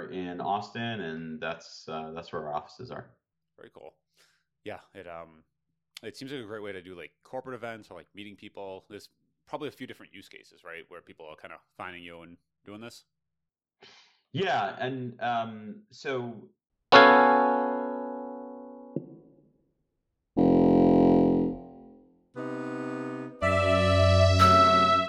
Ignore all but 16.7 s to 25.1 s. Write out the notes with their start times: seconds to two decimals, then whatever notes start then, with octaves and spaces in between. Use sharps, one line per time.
16.92 B3 C#4 F#4 A4 F5 G#5
20.36 F1
22.36 C3 B3 D#4
23.42 F#2 D5 E5
24.40 C3 F#3 A3 E6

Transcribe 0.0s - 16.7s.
in Austin, and that's uh, that's where our offices are. Very cool. Yeah, it um, it seems like a great way to do like corporate events or like meeting people. There's probably a few different use cases, right, where people are kind of finding you and doing this. Yeah, and um, so